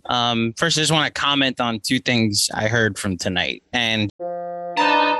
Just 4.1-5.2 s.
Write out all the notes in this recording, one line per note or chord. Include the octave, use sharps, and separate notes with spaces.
F3
D4 B4 D#5 A5 A#5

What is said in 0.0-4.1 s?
Um, first, I just want to comment on two things I heard from tonight, and